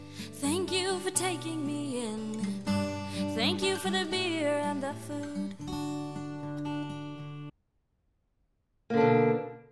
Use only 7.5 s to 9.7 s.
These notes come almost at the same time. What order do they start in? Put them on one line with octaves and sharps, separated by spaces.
A#3 D3 D4 B2